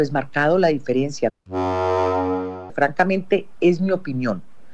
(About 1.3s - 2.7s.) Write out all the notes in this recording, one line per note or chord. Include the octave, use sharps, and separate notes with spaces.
F#2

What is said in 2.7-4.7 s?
Francamente, es mi opinión.